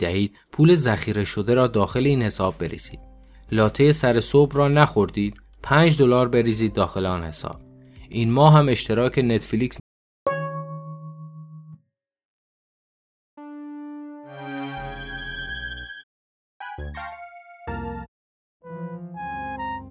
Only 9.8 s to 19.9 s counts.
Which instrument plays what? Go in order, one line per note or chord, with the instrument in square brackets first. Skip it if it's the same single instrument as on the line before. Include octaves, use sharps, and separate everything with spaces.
[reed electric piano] D#3 C#6 [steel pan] C#5
[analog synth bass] D4
[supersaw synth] C#3 G5
[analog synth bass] F1 [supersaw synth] G6 G#6
[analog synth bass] B1
[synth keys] G5 G#5 B5 F#6
D2 G#6
F5 G5 A5 C6 C#6 A#6
F5 C#7
C2 F2 A#3 A5 A#5 F6
[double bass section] E3 F3 [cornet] B4
[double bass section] C#2 F#2 C4 [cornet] G#5
[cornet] A#5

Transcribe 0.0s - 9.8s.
دهید پول ذخیره شده را داخل این حساب بریزید. لاته سر صبح را نخوردید 5 دلار بریزید داخل آن حساب این ماه هم اشتراک نتفلیکس